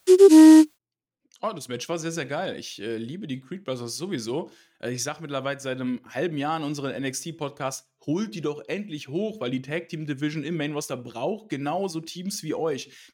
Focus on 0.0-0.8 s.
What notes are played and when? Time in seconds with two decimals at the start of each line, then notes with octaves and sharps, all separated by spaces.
0.08 F#4
0.19 G4
0.30 D#4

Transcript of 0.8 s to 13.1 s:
Oh, das Match war sehr, sehr geil. Ich äh, liebe die Creed Brothers sowieso. Also ich sage mittlerweile seit einem halben Jahr in unserem NXT-Podcast, holt die doch endlich hoch, weil die Tag Team Division im Main Roster braucht genauso Teams wie euch.